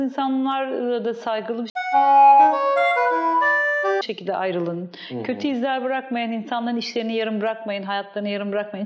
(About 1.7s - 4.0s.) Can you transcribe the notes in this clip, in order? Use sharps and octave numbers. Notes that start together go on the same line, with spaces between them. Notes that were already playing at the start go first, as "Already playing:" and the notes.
F#5
C#4
D#4
C#5
F5
B4
E4
D5
G4